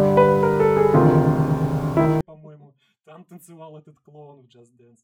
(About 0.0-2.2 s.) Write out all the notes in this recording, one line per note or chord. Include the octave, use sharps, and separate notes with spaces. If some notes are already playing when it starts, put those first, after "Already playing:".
Already playing: G2 D3 G3
B4
A#4
A4
G#4
E1 D2 C3 D#3 F4
D#3 E4